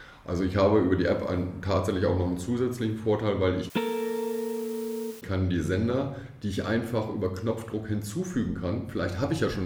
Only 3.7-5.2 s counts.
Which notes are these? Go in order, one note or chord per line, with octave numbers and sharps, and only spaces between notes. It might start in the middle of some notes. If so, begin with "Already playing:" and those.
A#3 A4 A#4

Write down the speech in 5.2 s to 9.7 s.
kann die Sender, die ich einfach über Knopfdruck hinzufügen kann, vielleicht habe ich ja schon